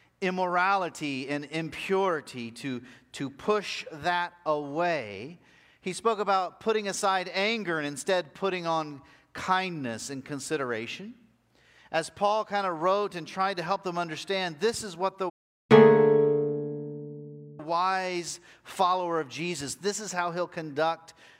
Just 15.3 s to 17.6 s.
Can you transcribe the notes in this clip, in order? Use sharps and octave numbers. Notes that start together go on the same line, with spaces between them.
D3 A3 A#3 G#4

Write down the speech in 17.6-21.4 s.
wise follower of Jesus, this is how he'll conduct